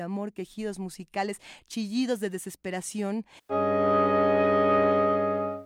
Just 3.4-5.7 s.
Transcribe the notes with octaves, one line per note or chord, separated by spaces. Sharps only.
G2 C#4 G#4 D#5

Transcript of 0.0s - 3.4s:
amor, quejidos musicales, chillidos de desesperación